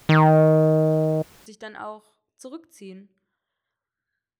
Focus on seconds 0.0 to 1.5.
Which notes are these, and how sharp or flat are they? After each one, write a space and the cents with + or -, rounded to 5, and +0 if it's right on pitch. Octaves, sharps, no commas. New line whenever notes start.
D#3 +10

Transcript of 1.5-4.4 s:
sich dann auch zurückziehen.